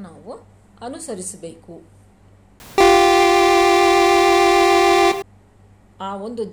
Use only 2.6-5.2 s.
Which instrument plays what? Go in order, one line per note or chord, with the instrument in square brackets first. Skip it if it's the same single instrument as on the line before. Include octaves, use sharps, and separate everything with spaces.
[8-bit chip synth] F4 G4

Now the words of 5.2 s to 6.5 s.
ಆ ಒಂದು